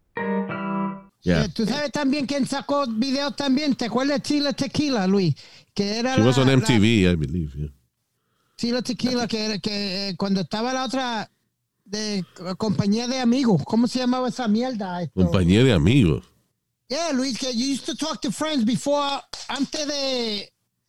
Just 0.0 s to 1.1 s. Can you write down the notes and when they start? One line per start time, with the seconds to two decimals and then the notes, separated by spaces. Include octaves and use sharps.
0.17 G3 G#3 A#4
0.49 E3 G3 E4 F6